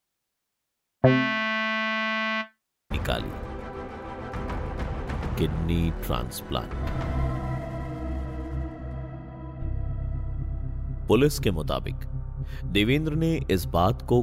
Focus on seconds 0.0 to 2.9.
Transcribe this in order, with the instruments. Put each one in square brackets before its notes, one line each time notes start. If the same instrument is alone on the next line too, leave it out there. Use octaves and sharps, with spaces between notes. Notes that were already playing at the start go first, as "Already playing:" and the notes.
[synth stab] C3 [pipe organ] A3